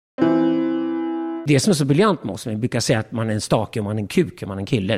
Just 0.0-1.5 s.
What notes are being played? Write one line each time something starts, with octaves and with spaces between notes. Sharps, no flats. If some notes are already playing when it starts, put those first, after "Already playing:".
E3 C4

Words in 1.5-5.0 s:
det som är så briljant med oss. Vi brukar säga att man är en stake och man är en kuk och man är en kille.